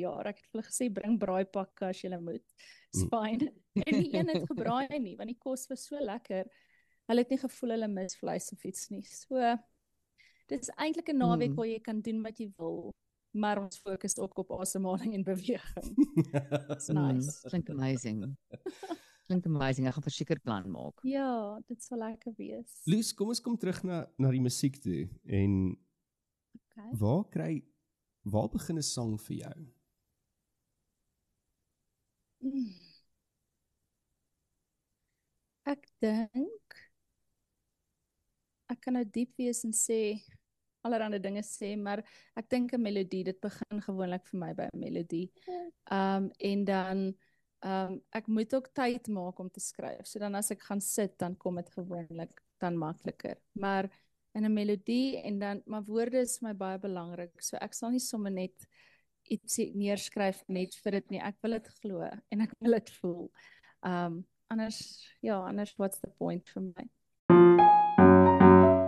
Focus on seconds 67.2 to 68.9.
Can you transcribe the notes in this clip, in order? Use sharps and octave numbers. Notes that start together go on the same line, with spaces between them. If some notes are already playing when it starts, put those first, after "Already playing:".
F3
G#5
F#2
A#5
F#2
E5